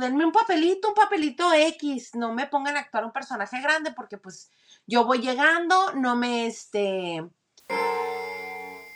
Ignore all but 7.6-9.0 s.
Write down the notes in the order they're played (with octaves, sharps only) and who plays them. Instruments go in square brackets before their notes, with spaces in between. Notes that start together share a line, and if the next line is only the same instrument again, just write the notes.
[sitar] F#2 A4 [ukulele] A#4 C5 [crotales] C7 D7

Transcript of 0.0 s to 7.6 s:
denme un papelito, un papelito X. No me pongan a actuar un personaje grande porque pues yo voy llegando, no me este